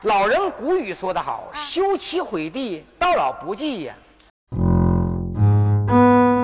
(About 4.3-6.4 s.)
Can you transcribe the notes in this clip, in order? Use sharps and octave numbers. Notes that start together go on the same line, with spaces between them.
F1
G#2
B3